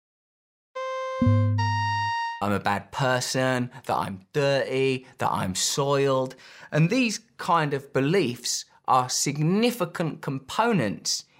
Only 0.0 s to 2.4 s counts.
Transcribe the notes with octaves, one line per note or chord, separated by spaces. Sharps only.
C5
G#2 B3
A#5